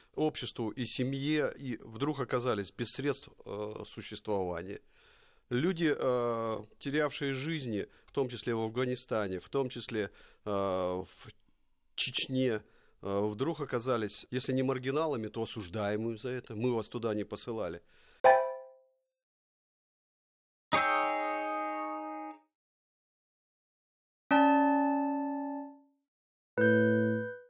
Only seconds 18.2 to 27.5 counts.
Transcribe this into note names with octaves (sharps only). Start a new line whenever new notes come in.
C5 E5 G5 G#5 B5 A6
D#4 G#4 C#5 G5 E6
C#4 D5 A5
A2 B4 G6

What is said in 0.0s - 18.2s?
обществу и семье, и вдруг оказались без средств э, существования люди, терявшие жизни, в том числе в Афганистане, в том числе в Чечне, э, вдруг оказались, если не маргиналами, то осуждаемыми за это. Мы вас туда не посылали.